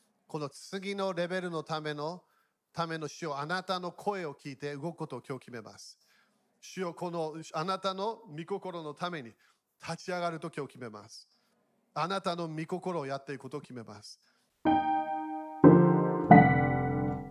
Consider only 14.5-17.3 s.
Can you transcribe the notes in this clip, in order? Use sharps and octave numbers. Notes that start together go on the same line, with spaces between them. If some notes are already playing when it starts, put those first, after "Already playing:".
D#4 G5
D3 F3 A#3 D#4 G4 C5
F1 D3 G3 F#5 B6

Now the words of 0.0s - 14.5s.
この次のレベルのためのための主をあなたの声を聞いて動くことを今日決めます。主よこのあなたの御心のために立ち上がると今日決めます。あなたの御心をやっていくことを決めます。